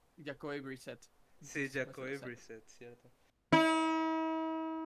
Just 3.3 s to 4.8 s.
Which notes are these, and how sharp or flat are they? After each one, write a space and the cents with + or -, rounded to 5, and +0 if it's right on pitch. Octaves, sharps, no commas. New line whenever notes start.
E4 -45